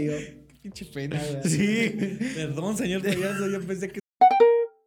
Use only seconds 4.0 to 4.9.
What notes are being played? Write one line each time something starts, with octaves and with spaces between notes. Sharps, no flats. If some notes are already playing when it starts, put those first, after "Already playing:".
F#5
G5
A#4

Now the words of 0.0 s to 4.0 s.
Y yo, Pinche pena, güey. sí. Perdón, señor payaso. Yo pensé que